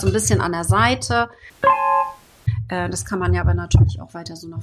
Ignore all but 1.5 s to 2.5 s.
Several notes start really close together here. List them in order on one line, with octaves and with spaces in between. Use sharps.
C#5 C6 A5 G#5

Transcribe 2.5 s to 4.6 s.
Äh, das kann man ja aber natürlich auch weiter so nach